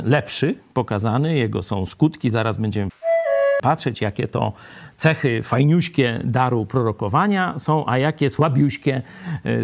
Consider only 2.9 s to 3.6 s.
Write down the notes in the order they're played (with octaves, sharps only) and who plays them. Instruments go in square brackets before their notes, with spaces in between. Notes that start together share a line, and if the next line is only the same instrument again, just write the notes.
[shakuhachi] E5
C#5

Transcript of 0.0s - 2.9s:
lepszy pokazany, jego są skutki, zaraz będziemy